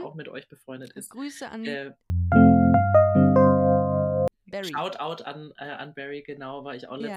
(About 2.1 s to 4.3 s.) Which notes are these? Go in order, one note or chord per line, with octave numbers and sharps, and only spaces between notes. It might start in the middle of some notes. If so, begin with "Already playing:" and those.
Already playing: F2
C3 F3 A3 C4 F5
G2 F5
D#5
D3 G3 C4
C5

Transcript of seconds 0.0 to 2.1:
auch mit euch befreundet ist. Grüße an Äh,